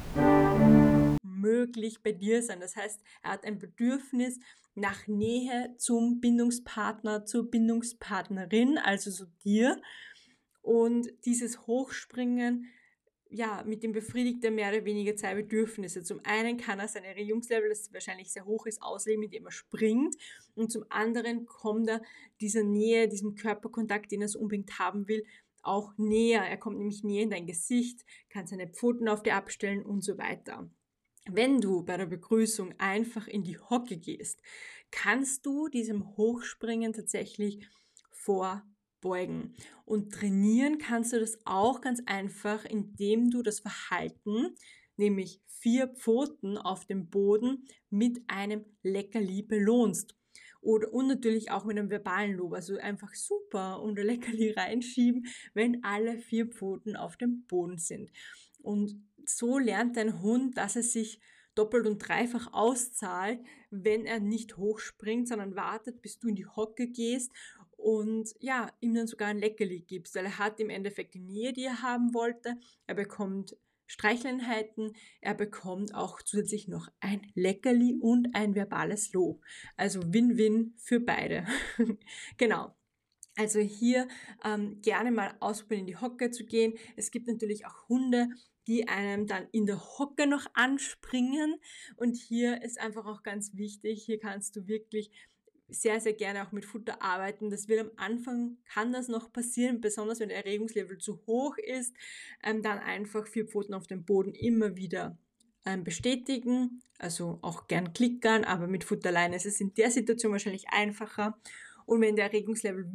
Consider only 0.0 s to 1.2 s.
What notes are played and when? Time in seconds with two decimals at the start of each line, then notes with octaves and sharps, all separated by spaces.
0.15 D3 B3 D4 G4
0.56 D2 D3 A3 D4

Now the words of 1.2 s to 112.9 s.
möglich bei dir sein. Das heißt, er hat ein Bedürfnis nach Nähe zum Bindungspartner, zur Bindungspartnerin, also zu dir. Und dieses Hochspringen, ja, mit dem befriedigt er mehr oder weniger zwei Bedürfnisse. Zum einen kann er seine Erregungslevel, das wahrscheinlich sehr hoch ist, ausleben, indem er springt. Und zum anderen kommt er dieser Nähe, diesem Körperkontakt, den er so unbedingt haben will, auch näher. Er kommt nämlich näher in dein Gesicht, kann seine Pfoten auf dir abstellen und so weiter. Wenn du bei der Begrüßung einfach in die Hocke gehst, kannst du diesem Hochspringen tatsächlich vor beugen. Und trainieren kannst du das auch ganz einfach, indem du das Verhalten, nämlich vier Pfoten auf dem Boden, mit einem Leckerli belohnst. Oder, und natürlich auch mit einem verbalen Lob. Also einfach super und ein Leckerli reinschieben, wenn alle vier Pfoten auf dem Boden sind. Und so lernt dein Hund, dass er sich doppelt und dreifach auszahlt, wenn er nicht hochspringt, sondern wartet, bis du in die Hocke gehst und ja, ihm dann sogar ein Leckerli gibst, weil er hat im Endeffekt die Nähe, die er haben wollte. Er bekommt Streichleinheiten, er bekommt auch zusätzlich noch ein Leckerli und ein verbales Lob. Also Win-Win für beide. genau. Also hier ähm, gerne mal ausprobieren, in die Hocke zu gehen. Es gibt natürlich auch Hunde, die einem dann in der Hocke noch anspringen. Und hier ist einfach auch ganz wichtig, hier kannst du wirklich sehr, sehr gerne auch mit Futter arbeiten. Das wird am Anfang, kann das noch passieren, besonders wenn der Erregungslevel zu hoch ist, ähm, dann einfach vier Pfoten auf dem Boden immer wieder ähm, bestätigen, also auch gern klickern, aber mit Futter alleine ist es in der Situation wahrscheinlich einfacher. Und wenn der Erregungslevel